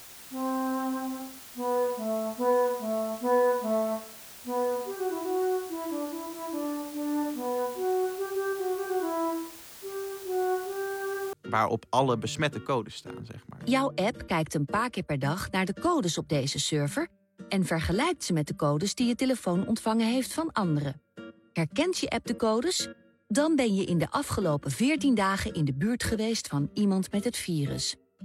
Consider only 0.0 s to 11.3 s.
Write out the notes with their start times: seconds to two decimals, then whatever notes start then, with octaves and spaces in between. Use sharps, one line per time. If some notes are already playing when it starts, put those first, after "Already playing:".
0.31 C4
1.56 B3
1.97 A3
2.37 B3
2.80 A3
3.21 B3
3.62 A3
4.45 B3
4.86 G4
4.98 F#4
5.10 E4
5.23 F#4
5.70 E4
5.90 D4
6.11 E4
6.32 E4
6.52 D4
6.93 D4
7.34 B3
7.76 F#4
8.18 G4
8.35 G4
8.59 F#4
8.77 G4
8.88 F#4
9.01 E4
9.83 G4
10.25 F#4
10.66 G4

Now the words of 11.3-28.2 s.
waarop alle besmette codes staan, zeg maar. Jouw app kijkt een paar keer per dag naar de codes op deze server en vergelijkt ze met de codes die je telefoon ontvangen heeft van anderen. Herkent je app de codes? Dan ben je in de afgelopen 14 dagen in de buurt geweest van iemand met het virus.